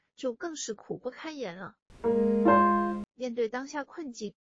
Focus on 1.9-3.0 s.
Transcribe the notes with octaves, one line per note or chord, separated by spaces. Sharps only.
G#3 A#3
F4 C5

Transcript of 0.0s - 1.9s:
就更是苦不堪言了。